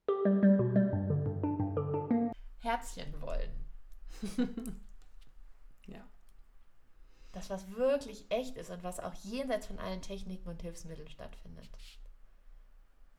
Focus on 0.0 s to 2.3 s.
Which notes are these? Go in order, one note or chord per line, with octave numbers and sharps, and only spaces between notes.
G4
G3
G3
B2
G3
G2
D3
G2
D4
G2
D3
D4
A#3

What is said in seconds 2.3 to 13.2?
Herzchen wollen. Ja. Das, was wirklich echt ist und was auch jenseits von allen Techniken und Hilfsmitteln stattfindet.